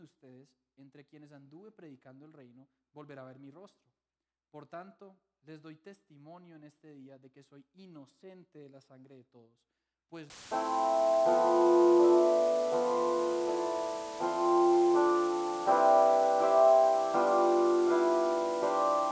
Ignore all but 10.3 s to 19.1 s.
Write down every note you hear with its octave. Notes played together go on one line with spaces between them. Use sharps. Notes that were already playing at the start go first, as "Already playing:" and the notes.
A3 C4 E4
F3 B3 F4 A4
D4 A4 E5
F3 B3 F4 B4
E4 A4 D5
F3 C4 F4 C5
D4 A4 D5
G3 C4 E4 B4
E4 G4 C5 E5
G3 B3 D4 F4
E4 B4 F5
G3 D4 G4 C5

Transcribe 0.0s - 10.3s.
ustedes, entre quienes anduve predicando el reino, volverá a ver mi rostro. Por tanto, les doy testimonio en este día de que soy inocente de la sangre de todos, pues